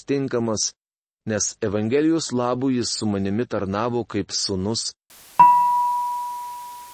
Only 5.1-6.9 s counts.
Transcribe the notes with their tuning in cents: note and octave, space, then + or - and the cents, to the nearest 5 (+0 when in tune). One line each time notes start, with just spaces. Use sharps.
B5 -25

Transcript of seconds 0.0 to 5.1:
tinkamas, nes Evangelijos labų jis su manimi tarnavo kaip sunus